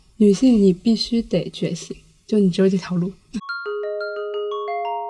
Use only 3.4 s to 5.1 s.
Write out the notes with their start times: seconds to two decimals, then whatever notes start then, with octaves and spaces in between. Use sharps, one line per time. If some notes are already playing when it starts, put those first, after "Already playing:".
Already playing: C#6
3.49 F6
3.66 G#4
3.83 D#5
4.01 F6
4.16 G#4
4.34 G#4
4.51 C#6
4.68 F5
4.85 A#5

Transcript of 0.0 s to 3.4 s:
女性，你必须得觉醒。就你只有这条路，